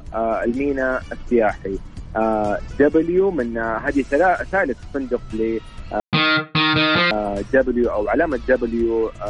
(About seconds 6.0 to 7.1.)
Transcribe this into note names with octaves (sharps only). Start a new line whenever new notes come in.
D#3
D#3
D#3
F3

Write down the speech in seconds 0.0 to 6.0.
المينا السياحي. W من آه، هذه ثالث فندق ل